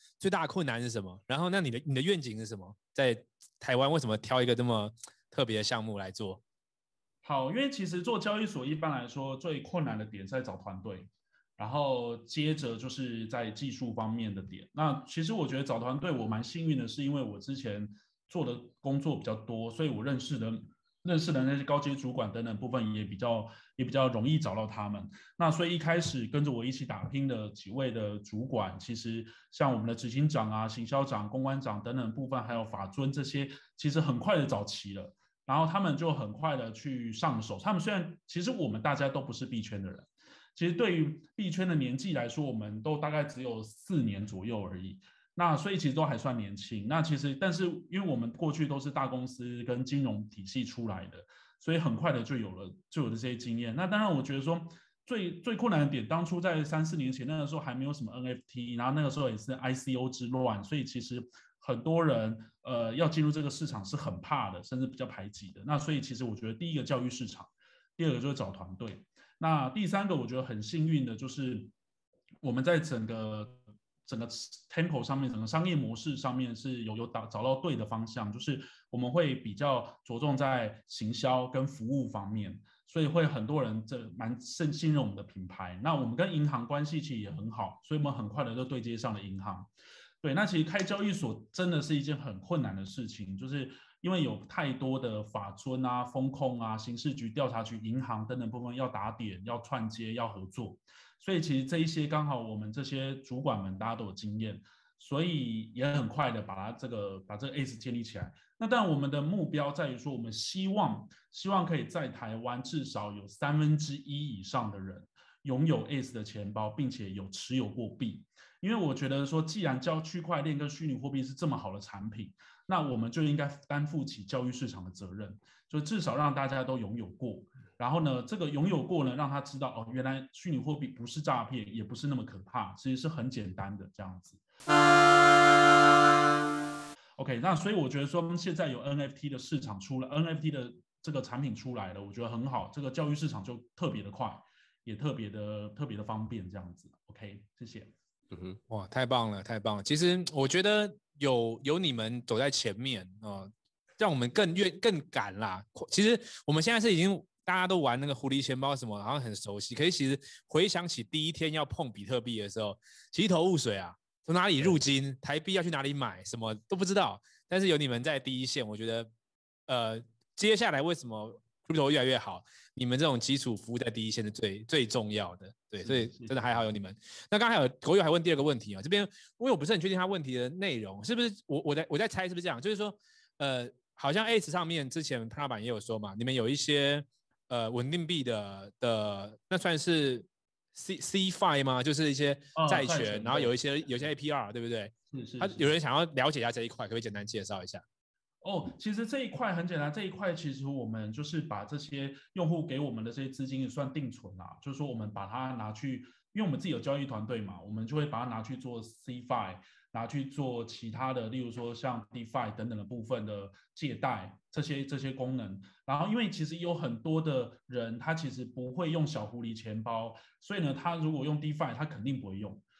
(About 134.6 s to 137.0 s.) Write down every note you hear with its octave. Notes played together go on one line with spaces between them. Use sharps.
D3 F4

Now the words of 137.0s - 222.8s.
OK，那所以我觉得说，现在有 NFT 的市场出了，NFT 的这个产品出来了，我觉得很好，这个教育市场就特别的快，也特别的特别的方便这样子。OK，谢谢。嗯哼，哇，太棒了，太棒了。其实我觉得有有你们走在前面啊，呃，让我们更愿更敢啦。其实我们现在是已经。大家都玩那个狐狸钱包什么，好像很熟悉。可是其实回想起第一天要碰比特币的时候，其实一头雾水啊，从哪里入金，台币要去哪里买，什么都不知道。但是有你们在第一线，我觉得，呃，接下来为什么 Crypto 越来越好？你们这种基础服务在第一线是最最重要的，对，所以真的还好有你们。那刚才有狗友还问第二个问题啊，这边因为我不是很确定他问题的内容是不是我我在我在猜是不是这样？就是说，呃，好像 Ace 上面之前潘老板也有说嘛，你们有一些 呃稳定币的的那算是 C CeFi 吗？就是一些 债权，哦、然后有一些有一些 APR 对不对？是是，是。他有人想要了解一下这一块，可不可以简单介绍一下？哦，其实这一块很简单，这一块其实我们就是把这些用户给我们的这些资金也算定存啦，就是说我们把它拿去，因为我们自己有交易团队嘛，我们就会把它拿去做 Cfi，拿去做其他的，例如说像 DeFi 等等的部分的借贷这些这些功能。然后因为其实有很多的人他其实不会用小狐狸钱包，所以呢，他如果用 DeFi，他肯定不会用。